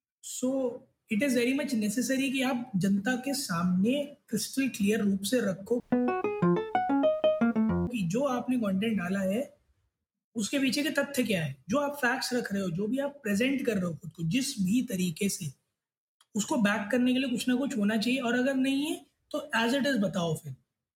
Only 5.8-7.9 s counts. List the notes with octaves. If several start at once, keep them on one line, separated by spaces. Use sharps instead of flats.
B3
F#4
G#4
F3
A4
F#5
C#4
D#5
D#5
A#3
A3
F2